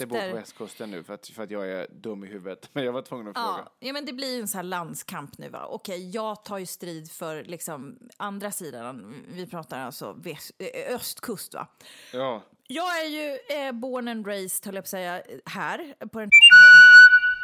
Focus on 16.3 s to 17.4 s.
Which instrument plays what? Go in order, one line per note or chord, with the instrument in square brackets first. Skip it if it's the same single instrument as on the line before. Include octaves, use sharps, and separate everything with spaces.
[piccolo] D7
F7
F#6